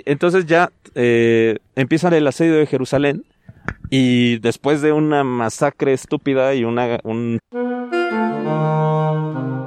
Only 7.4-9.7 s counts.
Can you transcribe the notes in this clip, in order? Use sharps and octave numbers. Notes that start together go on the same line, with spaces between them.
B3
F4
A3
D3
D#3
C3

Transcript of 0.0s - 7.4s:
entonces ya eh, empiezan el asedio de Jerusalén y después de una masacre estúpida y una, un